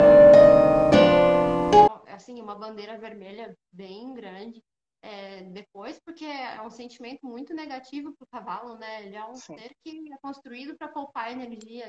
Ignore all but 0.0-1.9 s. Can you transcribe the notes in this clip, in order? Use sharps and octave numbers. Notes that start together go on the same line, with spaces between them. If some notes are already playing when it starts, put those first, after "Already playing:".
Already playing: D2 C3 D#3 G3 D4
D#5
C3 F3 B3 D4 D5
G#4